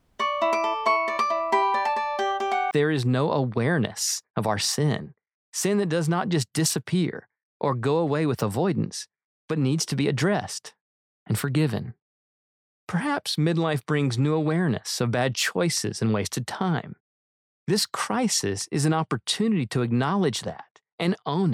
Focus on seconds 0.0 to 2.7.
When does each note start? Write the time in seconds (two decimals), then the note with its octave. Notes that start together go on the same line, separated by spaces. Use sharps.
0.19 D5 C#6
0.42 E4
0.53 D6
0.64 A4
0.86 E4 C#6
1.08 D5
1.19 D6
1.30 E4
1.52 G4 B5
1.74 D5
1.85 A5
1.96 D5
2.19 G4
2.40 G4
2.51 F#5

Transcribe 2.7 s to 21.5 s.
there is no awareness of our sin. Sin that does not just disappear or go away with avoidance, but needs to be addressed and forgiven. Perhaps midlife brings new awareness of bad choices and wasted time. This crisis is an opportunity to acknowledge that and own